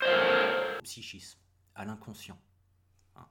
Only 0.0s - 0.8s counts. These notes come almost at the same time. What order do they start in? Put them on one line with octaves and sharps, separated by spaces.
C5 D#5 F5 A#4 A4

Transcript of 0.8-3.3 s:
psychisme, à l'inconscient.